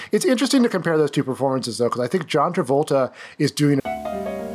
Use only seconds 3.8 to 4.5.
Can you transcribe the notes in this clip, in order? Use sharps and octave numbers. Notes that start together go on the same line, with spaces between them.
D2 E5 F#5
D#5 F5
G3
C#5 D#5
A#3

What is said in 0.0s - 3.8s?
It's interesting to compare those two performances though, because I think John Travolta is doing